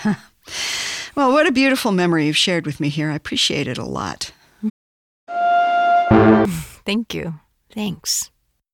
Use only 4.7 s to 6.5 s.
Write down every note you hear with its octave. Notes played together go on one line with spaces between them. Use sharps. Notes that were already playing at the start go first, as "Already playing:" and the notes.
F5
A2 G4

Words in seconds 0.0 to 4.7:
well, what a beautiful memory you've shared with me here. I appreciate it a lot.